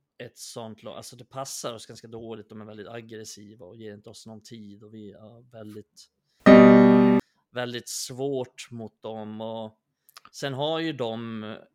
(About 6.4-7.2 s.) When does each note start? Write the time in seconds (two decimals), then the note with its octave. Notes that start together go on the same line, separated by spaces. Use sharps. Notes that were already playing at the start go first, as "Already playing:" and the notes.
6.46 B2 G3 D#5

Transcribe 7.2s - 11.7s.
väldigt svårt mot dem och sen har ju de,